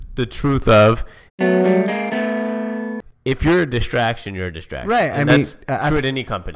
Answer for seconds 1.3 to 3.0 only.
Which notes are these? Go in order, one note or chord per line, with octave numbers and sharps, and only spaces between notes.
F#3 A3 B3
G3 A3
G#3 A#3
A3 B3